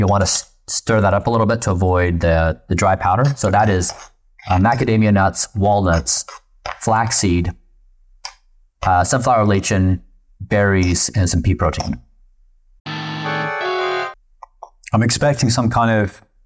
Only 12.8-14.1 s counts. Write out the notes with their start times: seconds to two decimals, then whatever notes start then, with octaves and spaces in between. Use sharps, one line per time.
12.86 A2 D#3 A5
13.25 G#4 A4 C#5 D5 F#5 G5
13.61 F#4 E5 F5
13.78 C5 D#5 G5